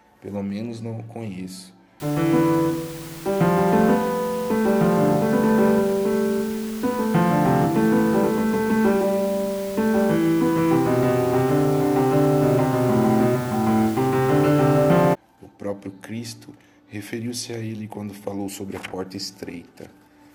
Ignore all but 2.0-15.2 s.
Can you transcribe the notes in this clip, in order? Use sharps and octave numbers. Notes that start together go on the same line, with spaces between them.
D3
E3
B3
G3
F3
G3
A3
B3
A3
G3
F3
D3
G3
A3
B3
A3
G3
A3
B3
A3
F3
D3
C3
E3
A3
B3
G3
A3
A3
A3
A3
G3
G3
A3
G3
E3
B3
E3
C3
B2
B2
C3
D3
D3
C3
D3
B2
C3
B2
A2
A2
B2
B2
A2
A2
C3
C3
D3
D3
C3
D3
F3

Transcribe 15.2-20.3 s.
O próprio Cristo referiu-se a ele quando falou sobre a porta estreita.